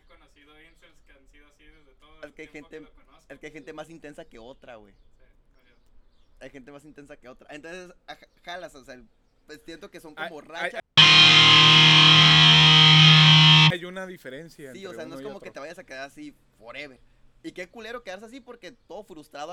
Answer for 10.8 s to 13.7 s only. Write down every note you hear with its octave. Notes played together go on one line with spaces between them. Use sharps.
D#3 F4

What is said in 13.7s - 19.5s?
hay una diferencia. Sí, o entre sea, no es como que te vayas a quedar así forever. Y qué culero quedarse así porque todo frustrado